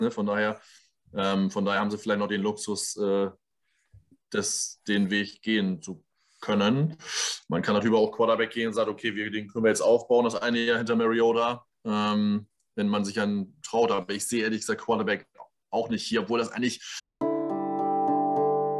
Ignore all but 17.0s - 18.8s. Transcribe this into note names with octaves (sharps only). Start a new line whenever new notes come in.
D3 E4
G3
G3
D3
D3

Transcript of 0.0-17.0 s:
Ne? Von daher, ähm, von daher haben sie vielleicht noch den Luxus, äh, das, den Weg gehen zu können. Man kann natürlich auch Quarterback gehen und sagt, okay, wir, den können wir jetzt aufbauen, das eine Jahr hinter Mariota, ähm, wenn man sich an traut. Aber ich sehe ehrlich gesagt Quarterback auch nicht hier, obwohl das eigentlich